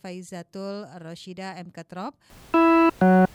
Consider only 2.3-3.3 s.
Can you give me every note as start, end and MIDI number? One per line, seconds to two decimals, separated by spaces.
2.54 2.89 64
3.01 3.25 54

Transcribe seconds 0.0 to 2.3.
Faizatul Roshida M. Ketrop,